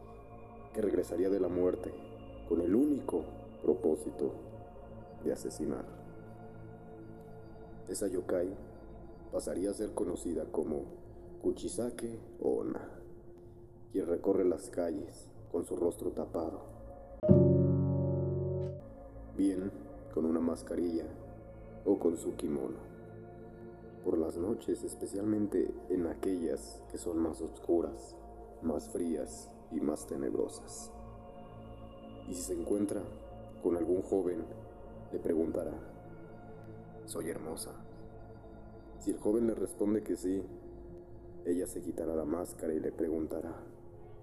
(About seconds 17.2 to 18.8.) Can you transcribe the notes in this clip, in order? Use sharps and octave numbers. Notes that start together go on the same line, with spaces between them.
D#5
F#2 C#3 F3 D5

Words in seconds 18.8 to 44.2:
bien con una mascarilla o con su kimono por las noches, especialmente en aquellas que son más oscuras, más frías y más tenebrosas. Y si se encuentra con algún joven, le preguntará, ¿soy hermosa? Si el joven le responde que sí, ella se quitará la máscara y le preguntará,